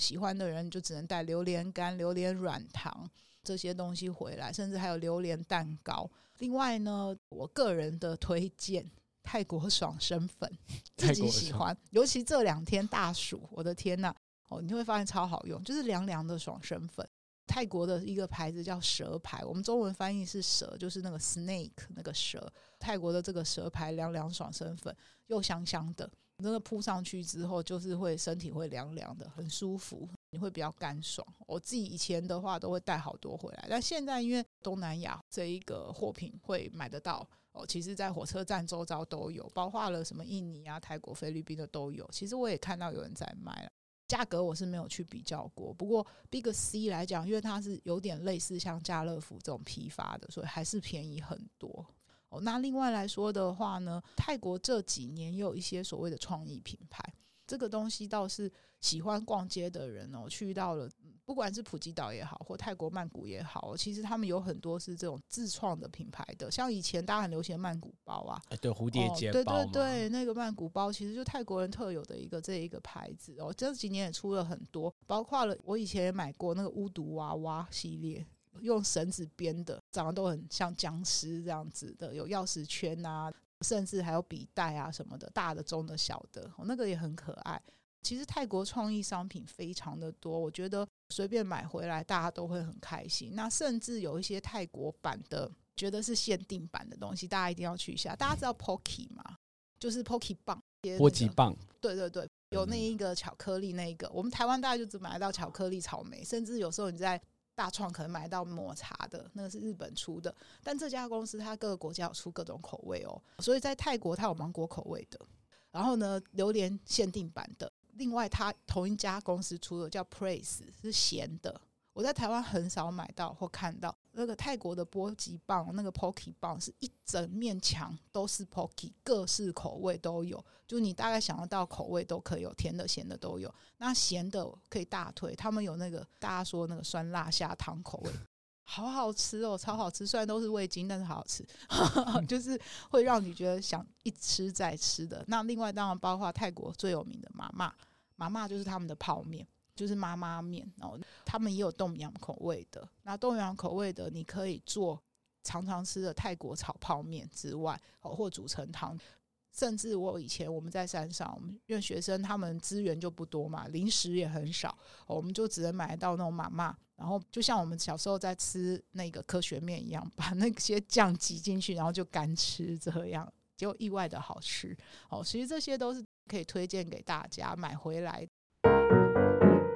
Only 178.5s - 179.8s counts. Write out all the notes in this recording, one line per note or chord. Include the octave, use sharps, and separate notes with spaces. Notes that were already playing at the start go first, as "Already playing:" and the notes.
C#2 A#4
B2 F#3 A#4
G1 B4
F#2 D3 F3 G#3 A#4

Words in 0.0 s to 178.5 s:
喜欢的人就只能带榴莲干、榴莲软糖这些东西回来，甚至还有榴莲蛋糕。另外呢，我个人的推荐泰国爽身粉，自己喜欢，尤其这两天大暑，我的天呐，哦，你会发现超好用，就是凉凉的爽身粉。泰国的一个牌子叫蛇牌，我们中文翻译是蛇，就是那个 snake 那个蛇。泰国的这个蛇牌凉凉爽身粉又香香的，真的铺上去之后就是会身体会凉凉的，很舒服，你会比较干爽。我自己以前的话都会带好多回来，但现在因为东南亚这一个货品会买得到哦，其实在火车站周遭都有，包括了什么印尼啊、泰国、菲律宾的都有。其实我也看到有人在卖了。价格我是没有去比较过，不过 Big C 来讲，因为它是有点类似像家乐福这种批发的，所以还是便宜很多。哦，那另外来说的话呢，泰国这几年也有一些所谓的创意品牌。这个东西倒是喜欢逛街的人哦，去到了不管是普吉岛也好，或泰国曼谷也好，其实他们有很多是这种自创的品牌的。像以前大家很流行曼谷包啊，对蝴蝶结包，对对对，那个曼谷包其实就泰国人特有的一个这一个牌子哦。这几年也出了很多，包括了我以前也买过那个巫毒娃娃系列，用绳子编的，长得都很像僵尸这样子的，有钥匙圈啊。甚至还有笔袋啊什么的，大的、中的、小的，那个也很可爱。其实泰国创意商品非常的多，我觉得随便买回来大家都会很开心。那甚至有一些泰国版的，觉得是限定版的东西，大家一定要去一下。大家知道 Pocky 吗？就是 Pocky 棒，波吉棒，对对对，有那一个巧克力那一个，我们台湾大家就只买得到巧克力、草莓，甚至有时候你在大创可能买到抹茶的，那个是日本出的。但这家公司它各个国家有出各种口味哦，所以在泰国它有芒果口味的，然后呢，榴莲限定版的。另外，它同一家公司出的叫 Praise 是咸的。我在台湾很少买到或看到那个泰国的波吉棒，那个 Pocky 棒是一整面墙都是 Pocky，各式口味都有，就你大概想得到口味都可以有，甜的、咸的都有。那咸的可以大推，他们有那个大家说那个酸辣虾汤口味，好好吃哦，超好吃。虽然都是味精，但是好好吃，就是会让你觉得想一吃再吃的。那另外当然包括泰国最有名的妈妈，妈妈就是他们的泡面。就是妈妈面，然后他们也有冻阳口味的。那冻阳口味的，你可以做常常吃的泰国炒泡面之外，哦，或煮成汤。甚至我以前我们在山上，我们因为学生他们资源就不多嘛，零食也很少，我们就只能买到那种妈妈。然后就像我们小时候在吃那个科学面一样，把那些酱挤进去，然后就干吃，这样就意外的好吃。哦，其实这些都是可以推荐给大家买回来。